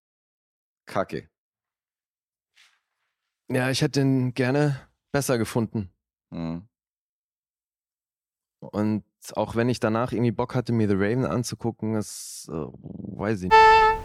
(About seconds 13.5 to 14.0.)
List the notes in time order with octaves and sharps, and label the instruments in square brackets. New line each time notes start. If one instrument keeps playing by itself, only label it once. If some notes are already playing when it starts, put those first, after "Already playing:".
Already playing: [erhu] A4